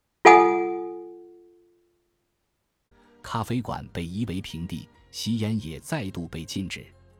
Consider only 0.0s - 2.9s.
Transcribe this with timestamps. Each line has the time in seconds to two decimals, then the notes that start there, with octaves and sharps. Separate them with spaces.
0.25 F4 A4 F#5 G#5 D#6